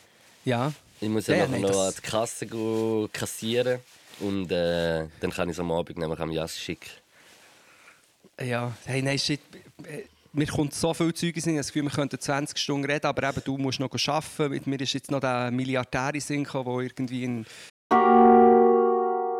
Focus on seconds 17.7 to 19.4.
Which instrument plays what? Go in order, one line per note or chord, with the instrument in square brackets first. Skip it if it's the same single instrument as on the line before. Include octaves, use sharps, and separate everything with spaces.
[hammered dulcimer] A#3 F#4 G4 A#4